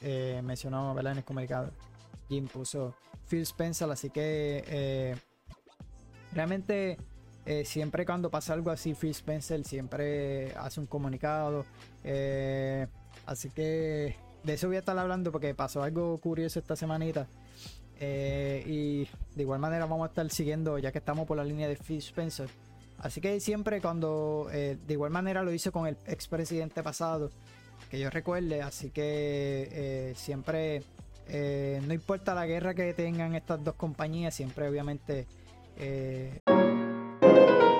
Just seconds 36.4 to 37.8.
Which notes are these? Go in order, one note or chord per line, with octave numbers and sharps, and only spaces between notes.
A#2 G3 A#3 C#5
C#3 F3 G#3 B3 C5
C5
B4
A#4